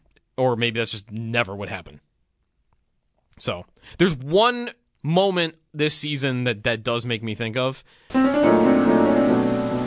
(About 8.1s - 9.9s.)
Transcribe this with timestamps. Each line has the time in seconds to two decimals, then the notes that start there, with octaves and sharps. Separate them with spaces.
8.14 C4
8.24 C#4
8.34 D4
8.43 A#2 F#3 A3 C#4 D#4
8.65 C4 D4
8.86 A#2 F#3 A3 D#4
8.96 D4
9.05 C#4
9.15 C4 D4
9.28 B2 F#3 A3
9.71 B2